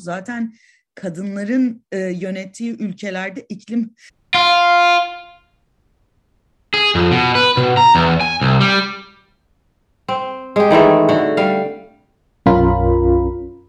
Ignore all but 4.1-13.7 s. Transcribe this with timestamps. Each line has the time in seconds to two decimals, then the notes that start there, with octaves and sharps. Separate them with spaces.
4.34 F4 F5
6.74 G#4
6.95 F2
7.11 B2
7.35 B4
7.57 B2
7.77 A#5
7.95 E2
8.21 G#5
8.41 C2
8.60 G3
10.08 C4
10.56 G#3 G4
10.70 D#3 E3 G#3 A3
11.09 D3 F#4
11.37 G3 F5
12.46 B1 F#2 C#4 F4 A#4 B5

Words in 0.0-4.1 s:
Zaten kadınların e, yönettiği ülkelerde iklim